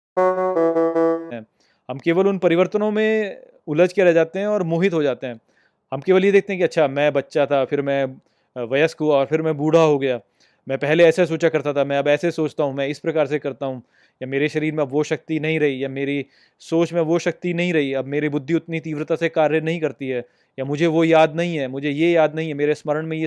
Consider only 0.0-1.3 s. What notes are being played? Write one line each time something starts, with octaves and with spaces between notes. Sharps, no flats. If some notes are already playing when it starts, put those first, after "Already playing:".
F#3
F#3
E3
E3
E3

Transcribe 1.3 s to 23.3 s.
हैं। हम केवल उन परिवर्तनों में उलझ के रह जाते हैं और मोहित हो जाते हैं। हम केवल ये देखते हैं कि अच्छा मैं बच्चा था, फिर मैं वयस्क हुआ और फिर मैं बूढ़ा हो गया। मैं पहले ऐसे सोचा करता था, मैं अब ऐसे सोचता हूँ, मैं इस प्रकार से करता हूँ। या मेरे शरीर में अब वो शक्ति नहीं रही, या मेरी सोच में वो शक्ति नहीं रही, अब मेरी बुद्धि उतनी तीव्रता से कार्य नहीं करती है, या मुझे वो याद नहीं है, मुझे ये याद नहीं है, मेरे स्मरण में ये